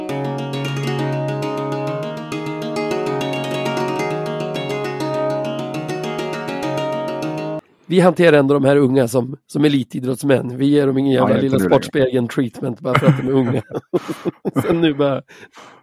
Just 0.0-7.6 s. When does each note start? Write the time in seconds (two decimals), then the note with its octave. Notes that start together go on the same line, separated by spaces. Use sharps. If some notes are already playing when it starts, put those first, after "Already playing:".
Already playing: F#3 D#4
0.09 C#3
0.24 A#3
0.38 A#3
0.53 C#3 C#5
0.65 C#3 A#4
0.76 G#4
0.83 A#3 F#4
0.99 C#3 D#4
1.12 G#3
1.28 G#3
1.42 C#3 D#4
1.57 C#3
1.72 G#3
1.87 D#3
2.03 A#3
2.17 A#3
2.32 D#3 G#4
2.46 D#3
2.62 A#3
2.76 A#3 G#4
2.91 F#3 F#4
3.06 C#3 D#4
3.21 C#3 C#5
3.33 A#3 C#5
3.44 D#5
3.51 F#3 C#5
3.65 A#3 A#4
3.77 F#3 F#4
3.88 D#4
3.96 D#3 G#4
4.10 D#3
4.26 A#3
4.40 F#3
4.54 C#3 C#5
4.69 G#3 G#4
4.84 G#3 F#4
5.00 C#3 D#4
5.14 C#3
5.30 G#3
5.45 A#3
5.59 F#3
5.74 D#3
5.88 D#3 F#4
6.03 A#3 G#4
6.18 F#3 A#4
6.33 A#3 F#4
6.48 F#3 C#4
6.63 C#3 D#4
6.77 C#3 A#4
6.92 A#3
7.08 F#3
7.22 D#3
7.38 G#3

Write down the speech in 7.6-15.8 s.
vi hanterar ändå de här unga som, som elitidrottsmän. Vi ger dem ingen jävla Ja, lilla inte du längre. Sportspegeln treatment bara för att de är unga. Sen nu bara,